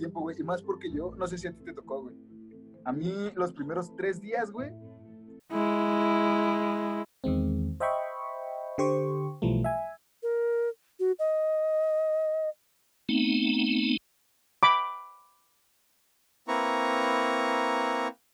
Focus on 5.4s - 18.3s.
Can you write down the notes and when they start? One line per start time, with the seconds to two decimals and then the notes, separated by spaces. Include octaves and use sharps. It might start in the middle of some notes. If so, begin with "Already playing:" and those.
5.52 G#3 E4
7.24 E2 D#3 G#3 C4
7.80 C5 D#5 E5 G5 B5 C#6
8.78 D3 G4 C5 C#6
9.42 B1 E3 F3 G3 A3
9.64 E5 G#5
10.23 A#4
11.00 F#4
11.19 D#5
13.09 A3 B3 C4 D#4
14.63 B5 D6
16.48 A#3 C4 E4 B4 A#5 C#6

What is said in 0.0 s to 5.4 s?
tiempo, güey. Y más porque yo, no sé si a ti te tocó, güey. A mí los primeros tres días, güey,